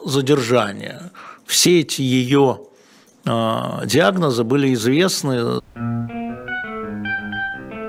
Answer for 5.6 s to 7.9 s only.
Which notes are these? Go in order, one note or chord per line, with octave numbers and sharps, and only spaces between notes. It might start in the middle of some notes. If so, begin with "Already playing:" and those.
A#2
A#3
B2
F#5
A3
G#2
G5
G#2
G5
C2
A3